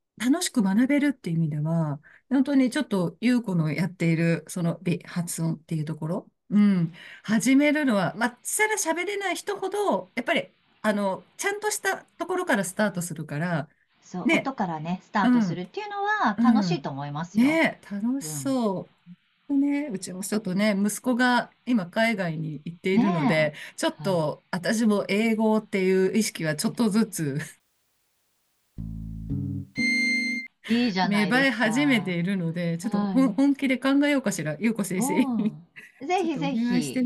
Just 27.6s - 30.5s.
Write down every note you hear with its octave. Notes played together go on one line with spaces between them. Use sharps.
A1
G2 C#3
A3 B3 D4 C7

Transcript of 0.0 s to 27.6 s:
楽しく学べるっていう意味では、本当にちょっと、ゆうこのやっている、その、美発音っていうところ、うん、始めるのは、まあ、さら喋れない人ほど、やっぱり、あの、ちゃんとしたところからスタートするから、そう、ね。音からね、スタートするっていうのは楽しいと思いますよ。ねえ、楽しそう。ね、うちもちょっとね、息子が今海外に行っているのでね、ちょっと私も英語っていう意識はちょっとずつ